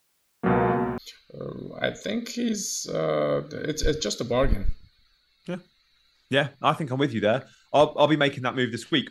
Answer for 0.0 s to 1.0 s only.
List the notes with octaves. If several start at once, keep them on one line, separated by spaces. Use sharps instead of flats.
C#2 B2 F#3 A#3